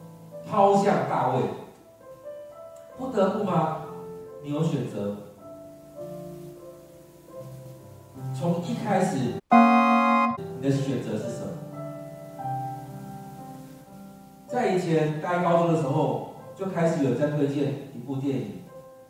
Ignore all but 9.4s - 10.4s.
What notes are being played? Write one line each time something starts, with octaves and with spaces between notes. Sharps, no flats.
A#3 C#4 F5 F#5 C6 D#6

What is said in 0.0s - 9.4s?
抛向大卫。不得不吗？你有选择。从一开始，